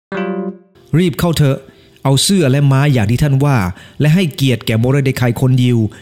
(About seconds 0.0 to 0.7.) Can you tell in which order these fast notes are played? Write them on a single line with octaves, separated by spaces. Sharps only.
G3 F#3 F4